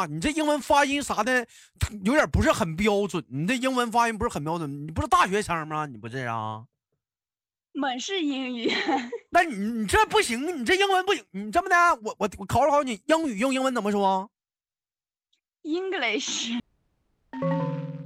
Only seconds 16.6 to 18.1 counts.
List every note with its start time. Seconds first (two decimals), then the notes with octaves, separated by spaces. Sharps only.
17.33 C4
17.42 E3
17.51 C#4
17.60 D3